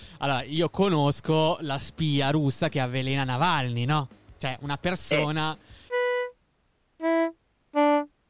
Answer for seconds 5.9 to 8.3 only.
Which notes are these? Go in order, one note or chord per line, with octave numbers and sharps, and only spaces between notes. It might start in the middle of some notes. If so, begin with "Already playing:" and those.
B4
E4
D4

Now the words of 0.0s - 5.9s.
Allora, io conosco la spia russa che avvelena Navalny, no? Cioè, una persona.